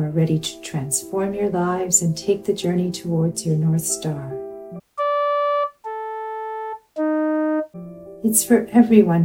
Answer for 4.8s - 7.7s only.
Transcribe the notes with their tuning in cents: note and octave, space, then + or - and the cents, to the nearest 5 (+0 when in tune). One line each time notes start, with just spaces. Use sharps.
D5 -20
A4 -5
D#4 -10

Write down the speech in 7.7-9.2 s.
It's for everyone